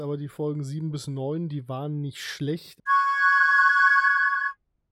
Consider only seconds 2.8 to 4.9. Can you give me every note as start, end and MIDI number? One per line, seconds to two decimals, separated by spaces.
2.86 4.48 85
2.86 4.48 90
2.86 4.48 92